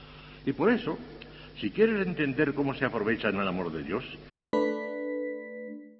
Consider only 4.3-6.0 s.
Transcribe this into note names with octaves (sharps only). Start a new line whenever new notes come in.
A3 D4 B4 B6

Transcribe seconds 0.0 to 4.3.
Y por eso, si quieres entender cómo se aprovecha en el amor de Dios,